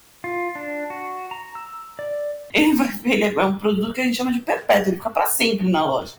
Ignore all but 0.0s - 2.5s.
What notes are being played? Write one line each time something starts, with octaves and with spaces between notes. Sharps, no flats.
F4
D4
F#4
A#5
E6
D5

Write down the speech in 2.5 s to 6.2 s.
Ele, vai, ele é um produto que a gente chama de perpétuo, ele fica para sempre na loja.